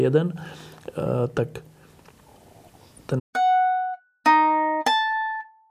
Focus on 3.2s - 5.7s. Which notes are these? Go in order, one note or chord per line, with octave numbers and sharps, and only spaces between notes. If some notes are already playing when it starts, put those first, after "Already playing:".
F#5
D#4
A5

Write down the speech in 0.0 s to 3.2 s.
jeden, e, tak ten